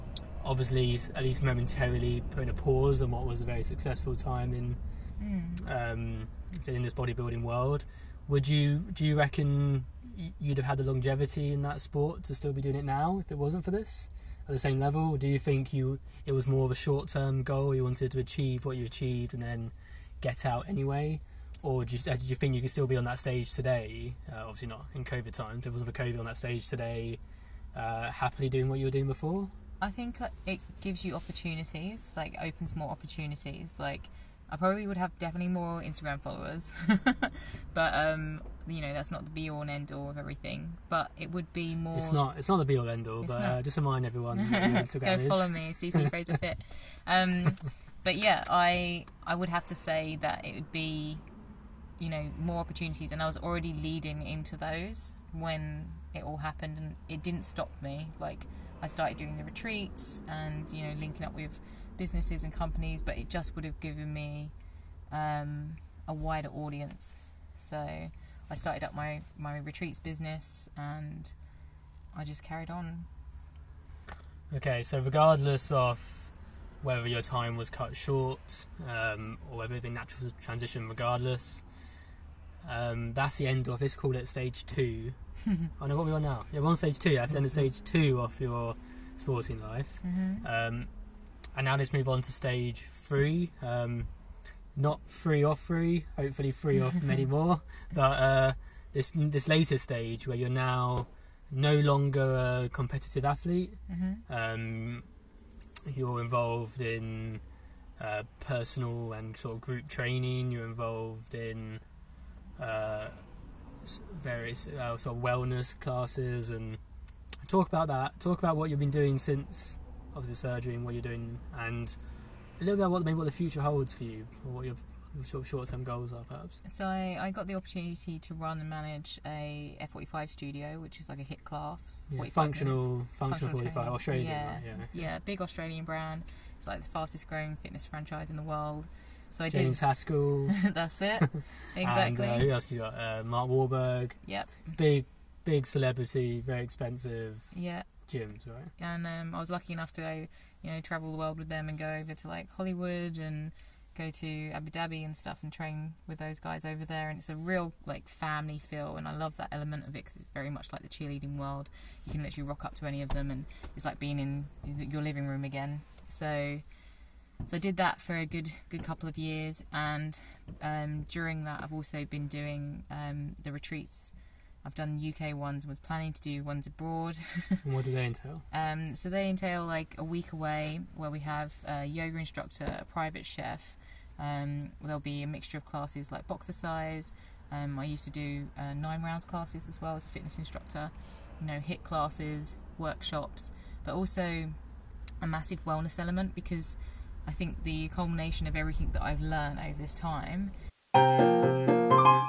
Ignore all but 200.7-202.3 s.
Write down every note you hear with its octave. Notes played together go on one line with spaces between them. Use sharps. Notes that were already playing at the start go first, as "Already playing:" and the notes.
C3 G5 A#5
F3 A#3
C3
F3 A#3
C3 C6
D6
G#5 C6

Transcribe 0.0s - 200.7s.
obviously, at least momentarily, putting a pause on what was a very successful time in Mm. um, in this bodybuilding world. Would you do you reckon you'd have had the longevity in that sport to still be doing it now if it wasn't for this at the same level? Or do you think you it was more of a short term goal you wanted to achieve what you achieved and then get out anyway? Or do you, did you think you could still be on that stage today? Uh, obviously not in COVID times. If it wasn't for COVID on that stage today, uh, happily doing what you were doing before. I think it gives you opportunities, like opens more opportunities. Like I probably would have definitely more Instagram followers, but um, you know that's not the be all and end all of everything. But it would be more. It's not. It's not the be all and end all. It's But uh, just remind everyone Go is. follow me, CC Fraser Fit. Um, but yeah, I I would have to say that it would be, you know, more opportunities, and I was already leading into those when it all happened, and it didn't stop me. Like I started doing the retreats and you know linking up with businesses and companies, but it just would have given me um, a wider audience. So I started up my my retreats business, and I just carried on Okay, so regardless of whether your time was cut short um, or whether it been natural transition, regardless, um, that's the end of. Let's call it stage two. oh know what we on now? Yeah, we're on stage two. That's the end of stage two of your sporting life. Mm-hmm. Um, and now let's move on to stage three. Um, not free off free, hopefully free off many more. But uh, this this later stage where you're now no longer a competitive athlete. Mm-hmm. Um, you're involved in uh, personal and sort of group training. You're involved in uh, various uh, sort of wellness classes and talk about that. Talk about what you've been doing since obviously surgery and what you're doing, and a little bit about what maybe what the future holds for you or what your sort of short-term goals are, perhaps. So I, I got the opportunity to run and manage a F45 studio, which is like a HIIT class. Yeah, 45 minutes. functional, functional, Functional 45 training. Australian, Yeah. right? Yeah. Yeah, big Australian brand. It's like the fastest growing fitness franchise in the world. So I James Haskell. That's it. Exactly. And uh, who else you got? Uh, Mark Wahlberg. Yep. Big, big celebrity, very expensive Yeah. gyms, right? And um, I was lucky enough to go, you know, travel the world with them and go over to like Hollywood and go to Abu Dhabi and stuff and train with those guys over there. And it's a real like family feel, and I love that element of it because it's very much like the cheerleading world. You can literally rock up to any of them, and it's like being in your living room again. So, so I did that for a good good couple of years, and um, during that, I've also been doing um, the retreats. I've done UK ones and was planning to do ones abroad. And what do they entail? Um, so they entail like a week away where we have a yoga instructor, a private chef. Um, there'll be a mixture of classes like boxercise. Um, I used to do uh, nine rounds classes as well as a fitness instructor. You know, HIIT classes, workshops, but also a massive wellness element because I think the culmination of everything that I've learned over this time